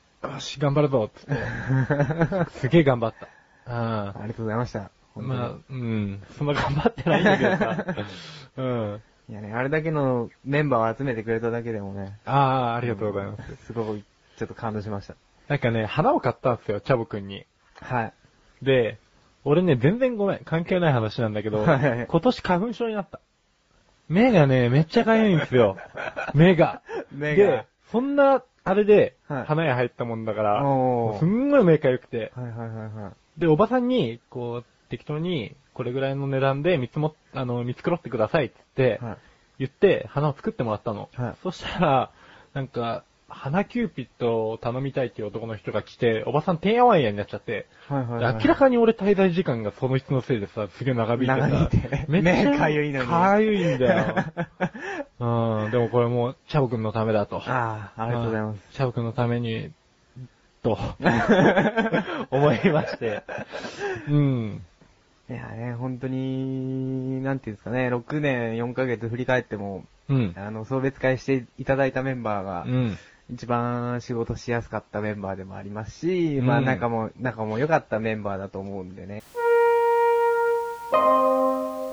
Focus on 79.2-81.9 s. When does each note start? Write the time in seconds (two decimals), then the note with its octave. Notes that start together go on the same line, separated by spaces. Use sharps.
79.37 A#4
80.92 C4 C5 D#5 C6